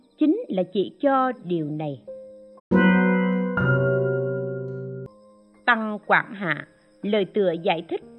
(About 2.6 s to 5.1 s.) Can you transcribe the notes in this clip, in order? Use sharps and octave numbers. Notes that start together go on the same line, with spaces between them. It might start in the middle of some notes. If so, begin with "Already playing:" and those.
F#3 B3 B4 C5
C3 F#3 F6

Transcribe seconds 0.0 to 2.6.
chính là chỉ cho điều này.